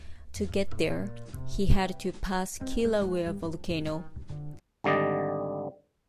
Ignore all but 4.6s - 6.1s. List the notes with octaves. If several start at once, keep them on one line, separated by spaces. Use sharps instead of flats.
G#1 D3 G3 D5 D#5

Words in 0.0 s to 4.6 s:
To get there, he had to pass Kilauea volcano.